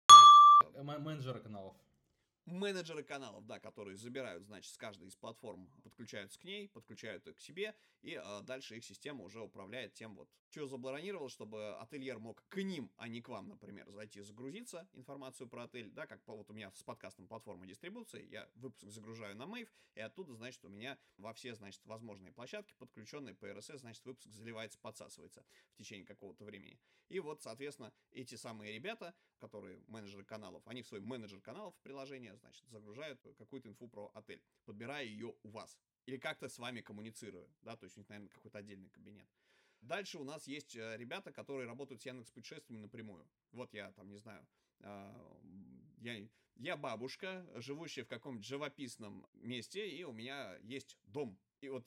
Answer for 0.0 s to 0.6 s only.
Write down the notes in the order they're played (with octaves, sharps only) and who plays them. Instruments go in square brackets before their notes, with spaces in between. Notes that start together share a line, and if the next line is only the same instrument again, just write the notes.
[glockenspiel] D6